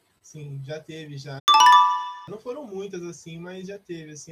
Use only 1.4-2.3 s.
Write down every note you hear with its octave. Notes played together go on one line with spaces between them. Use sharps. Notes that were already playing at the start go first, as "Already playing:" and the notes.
D6
A5
B5
A6
D6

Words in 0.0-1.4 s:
sim, já teve, já.